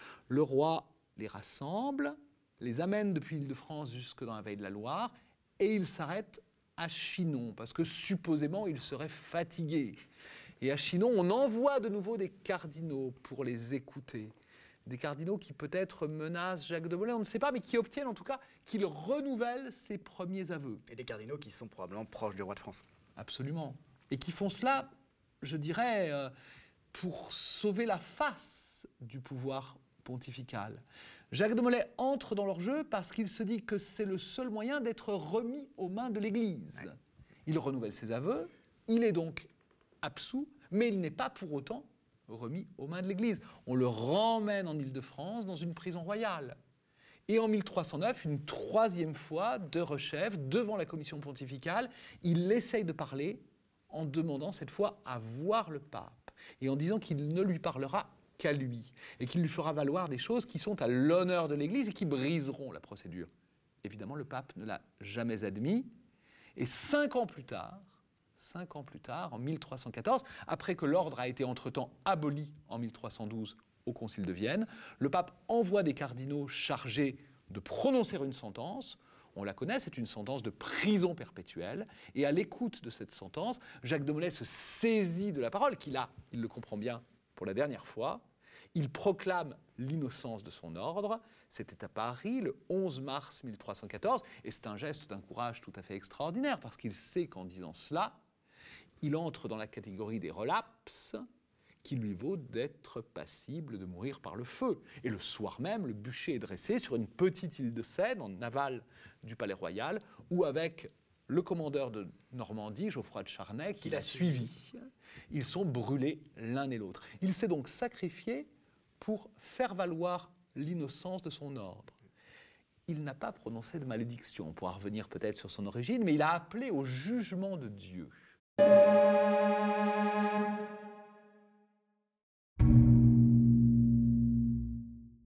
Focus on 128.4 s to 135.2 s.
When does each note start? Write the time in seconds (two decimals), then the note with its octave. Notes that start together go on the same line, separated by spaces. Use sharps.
128.58 G#3 D5
132.59 B1 A#2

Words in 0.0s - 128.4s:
le roi les rassemble, les amène depuis l'île de France jusque dans la veille de la Loire, et il s'arrête à Chinon, parce que supposément il serait fatigué. Et à Chinon, on envoie de nouveau des cardinaux pour les écouter des cardinaux qui peut-être menacent Jacques de Molay, on ne sait pas, mais qui obtiennent en tout cas qu'il renouvelle ses premiers aveux. Et des cardinaux qui sont probablement proches du roi de France. Absolument. Et qui font cela, je dirais, euh, pour sauver la face du pouvoir pontifical. Jacques de Molay entre dans leur jeu parce qu'il se dit que c'est le seul moyen d'être remis aux mains de l'Église. Il renouvelle ses aveux, il est donc absous, mais il n'est pas pour autant remis aux mains de l'Église. On le ramène en Île-de-France dans une prison royale. Et en 1309, une troisième fois, de rechef, devant la commission pontificale, il essaye de parler en demandant cette fois à voir le pape et en disant qu'il ne lui parlera qu'à lui et qu'il lui fera valoir des choses qui sont à l'honneur de l'Église et qui briseront la procédure. Évidemment, le pape ne l'a jamais admis et cinq ans plus tard, cinq ans plus tard, en 1314, après que l'ordre a été entre-temps aboli en 1312 au Concile de Vienne, le pape envoie des cardinaux chargés de prononcer une sentence. On la connaît, c'est une sentence de prison perpétuelle. Et à l'écoute de cette sentence, Jacques de Molay se saisit de la parole, qu'il a, il le comprend bien, pour la dernière fois. Il proclame l'innocence de son ordre. C'était à Paris le 11 mars 1314. Et c'est un geste d'un courage tout à fait extraordinaire, parce qu'il sait qu'en disant cela, il entre dans la catégorie des relapses qui lui vaut d'être passible de mourir par le feu. Et le soir même, le bûcher est dressé sur une petite île de Seine, en aval du Palais Royal, où avec le commandeur de Normandie, Geoffroy de Charnay, qui l'a suivi, ils sont brûlés l'un et l'autre. Il s'est donc sacrifié pour faire valoir l'innocence de son ordre. il n'a pas prononcé de malédiction. On pourra revenir peut-être sur son origine, mais il a appelé au jugement de Dieu.